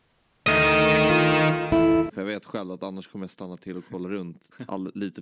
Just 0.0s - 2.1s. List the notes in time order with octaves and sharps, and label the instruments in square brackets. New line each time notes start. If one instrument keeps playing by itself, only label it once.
[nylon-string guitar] D2 A3 [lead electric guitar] D#3 D#5
[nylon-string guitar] F4
E2 A3 E4